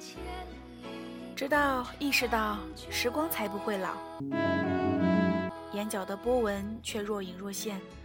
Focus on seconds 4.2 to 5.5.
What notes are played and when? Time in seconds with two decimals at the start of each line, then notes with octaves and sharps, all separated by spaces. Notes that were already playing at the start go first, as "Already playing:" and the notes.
Already playing: C#3
4.32 G#2 E4
4.44 F#2
4.55 G#2
4.66 F#2 F#4
4.78 F#2
4.84 G#2
5.01 F#3 E4
5.14 G#3
5.28 F#3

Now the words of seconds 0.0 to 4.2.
直到意识到时光才不会老，